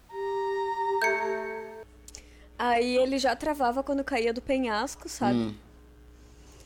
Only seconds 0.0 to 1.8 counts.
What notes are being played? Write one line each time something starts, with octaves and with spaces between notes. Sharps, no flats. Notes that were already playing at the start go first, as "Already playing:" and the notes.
G4 A#5
A3 G6 G#6 C#7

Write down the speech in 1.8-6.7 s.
Aí ele já travava quando caía do penhasco, sabe? Hum.